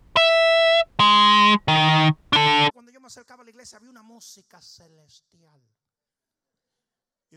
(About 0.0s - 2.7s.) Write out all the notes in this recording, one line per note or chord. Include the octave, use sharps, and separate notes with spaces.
E5
G#3
D#3
D4 A4